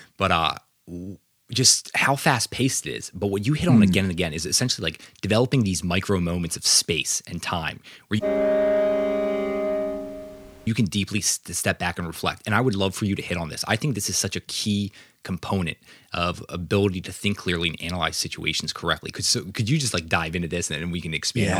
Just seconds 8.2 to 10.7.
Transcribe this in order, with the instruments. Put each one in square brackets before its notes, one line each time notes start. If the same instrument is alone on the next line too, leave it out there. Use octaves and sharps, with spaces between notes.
[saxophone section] G3 G#3 C#4 D#5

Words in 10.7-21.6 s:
you can deeply st- step back and reflect. And I would love for you to hit on this. I think this is such a key component of ability to think clearly and analyze situations correctly. Could so could you just like dive into this and then we can expand yeah,